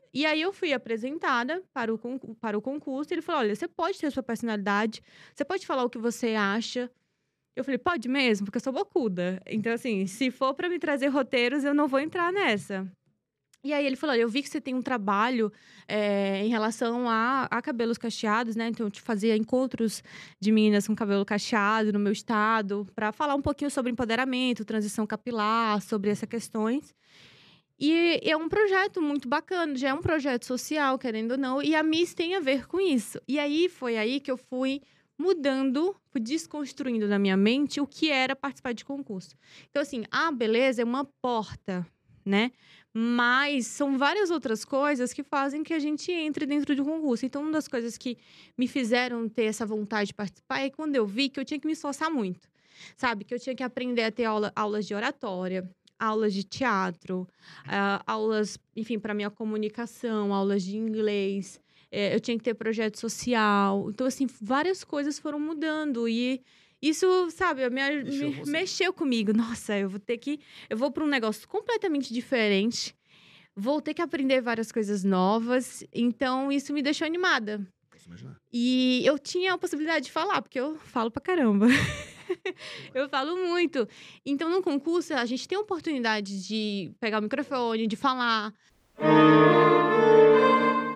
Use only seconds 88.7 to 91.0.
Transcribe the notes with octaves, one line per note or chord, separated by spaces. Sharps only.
D#3 A3 D4 D#4
F4
D#3 A#3 D4 A4
C5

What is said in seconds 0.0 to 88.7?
E aí eu fui apresentada para o, para o concurso e ele falou: olha, você pode ter a sua personalidade, você pode falar o que você acha. Eu falei, pode mesmo, porque eu sou bocuda. Então, assim, se for para me trazer roteiros, eu não vou entrar nessa. E aí ele falou: olha, eu vi que você tem um trabalho é, em relação a, a cabelos cacheados, né? Então eu te fazia encontros de meninas com cabelo cacheado no meu estado, para falar um pouquinho sobre empoderamento, transição capilar, sobre essas questões. E é um projeto muito bacana, já é um projeto social, querendo ou não, e a Miss tem a ver com isso. E aí foi aí que eu fui mudando, fui desconstruindo na minha mente o que era participar de concurso. Então, assim, a beleza é uma porta, né? Mas são várias outras coisas que fazem que a gente entre dentro de um concurso. Então, uma das coisas que me fizeram ter essa vontade de participar é quando eu vi que eu tinha que me esforçar muito. Sabe? Que eu tinha que aprender a ter aula- aulas de oratória, aulas de teatro, ah, aulas, enfim, para minha comunicação, aulas de inglês. Eh, eu tinha que ter projeto social. Então, assim, várias coisas foram mudando. E isso, sabe, me, me- mexeu comigo. Nossa, eu vou ter que. Eu vou para um negócio completamente diferente. Vou ter que aprender várias coisas novas. Então, isso me deixou animada. Posso imaginar. E eu tinha a possibilidade de falar, porque eu falo pra caramba. eu falo muito. Então, no concurso, a gente tem a oportunidade de pegar o microfone, de falar,